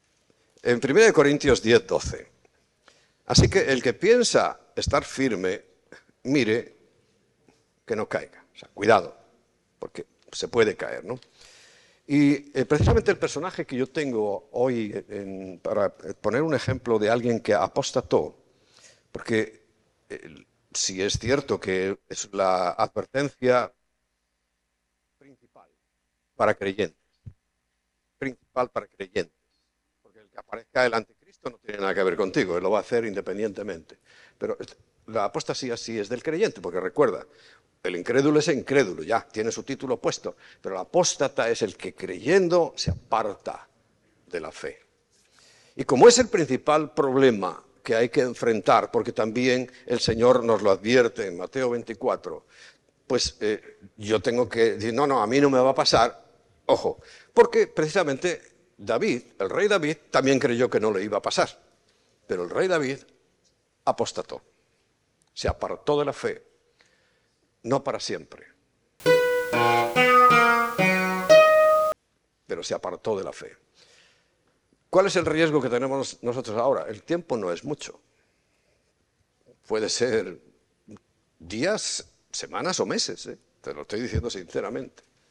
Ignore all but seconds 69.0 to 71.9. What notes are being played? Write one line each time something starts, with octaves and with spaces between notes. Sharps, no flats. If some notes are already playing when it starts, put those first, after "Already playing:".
B4
A#2
B3
A#3
F#3
D#5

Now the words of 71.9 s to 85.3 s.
pero se apartó de la fe. ¿Cuál es el riesgo que tenemos nosotros ahora? El tiempo no es mucho. Puede ser días, semanas o meses, ¿eh? te lo estoy diciendo sinceramente.